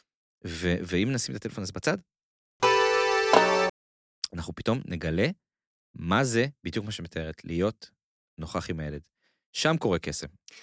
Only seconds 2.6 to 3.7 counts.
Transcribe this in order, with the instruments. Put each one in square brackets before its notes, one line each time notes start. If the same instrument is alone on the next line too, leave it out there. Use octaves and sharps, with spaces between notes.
[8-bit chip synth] G4 A4 A5 [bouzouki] B4
[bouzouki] F#3 C#5 [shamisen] D#4 E4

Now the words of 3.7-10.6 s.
אנחנו פתאום נגלה מה זה בדיוק מה שמתארת, להיות נוכח עם הילד. שם קורה קסם.